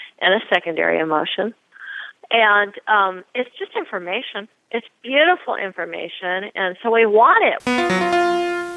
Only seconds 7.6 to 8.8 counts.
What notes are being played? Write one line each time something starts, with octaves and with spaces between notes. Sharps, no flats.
B3
F4
F#3
F4
F4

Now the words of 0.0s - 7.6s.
and a secondary emotion. And um, it's just information. It's beautiful information, and so we want it.